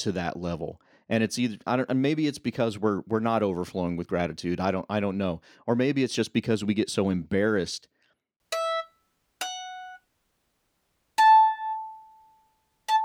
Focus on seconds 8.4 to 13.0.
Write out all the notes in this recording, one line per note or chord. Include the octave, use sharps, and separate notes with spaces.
E5
F#5
A5
A5